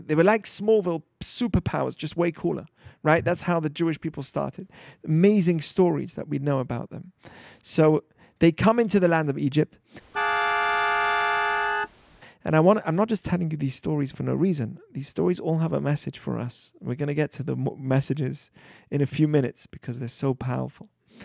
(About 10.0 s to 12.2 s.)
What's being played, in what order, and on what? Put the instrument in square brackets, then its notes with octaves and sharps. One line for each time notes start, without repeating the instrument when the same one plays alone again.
[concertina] G#4 A5 F#6 [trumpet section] F5 D6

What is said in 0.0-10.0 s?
They were like Smallville superpowers, just way cooler, right? That's how the Jewish people started. Amazing stories that we know about them. So they come into the land of Egypt,